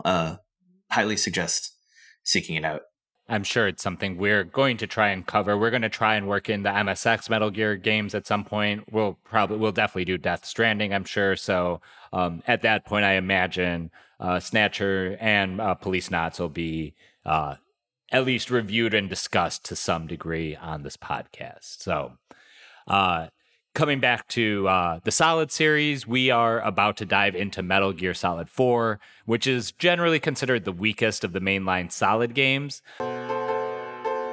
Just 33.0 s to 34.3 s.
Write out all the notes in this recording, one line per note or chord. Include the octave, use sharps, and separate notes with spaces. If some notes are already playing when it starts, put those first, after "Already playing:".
Already playing: B2 A4 C5
A4 C5
A4 C5
A4 C5